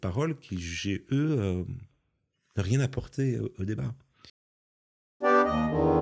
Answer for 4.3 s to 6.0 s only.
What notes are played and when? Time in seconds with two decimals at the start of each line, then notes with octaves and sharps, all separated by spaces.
5.23 B3 D4 G4 D5
5.45 D#2 D#5
5.69 E2 D3 D#3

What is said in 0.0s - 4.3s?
parole qui jugeait eux euh, rien apporter au, débat.